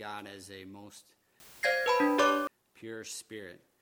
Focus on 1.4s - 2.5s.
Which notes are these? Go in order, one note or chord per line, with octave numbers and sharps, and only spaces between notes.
C5 D5 F5 G#6 A#6 C7
B4 A5 B5
D4
G4 C#5 D5 C6 D6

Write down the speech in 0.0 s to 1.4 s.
God as a most